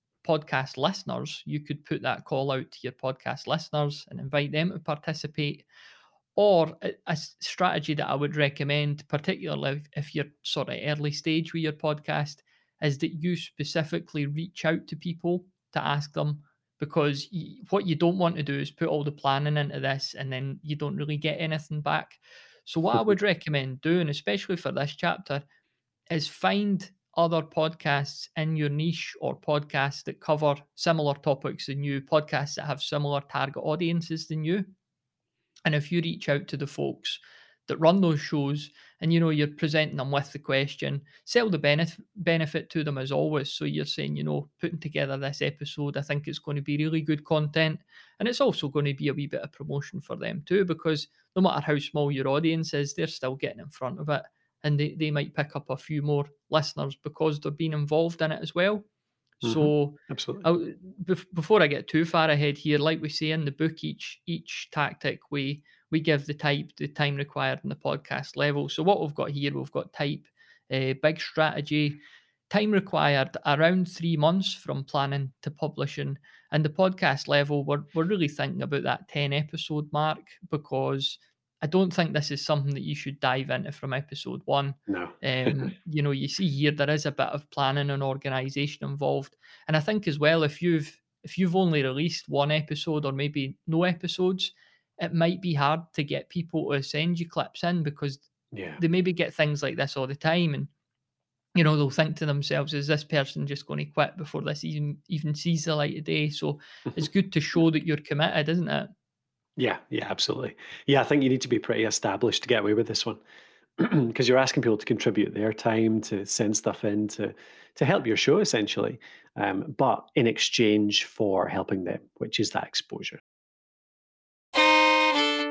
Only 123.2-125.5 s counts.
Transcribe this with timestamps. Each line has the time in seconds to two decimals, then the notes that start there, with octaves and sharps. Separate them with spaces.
124.54 D#4 C5
125.13 D4 A4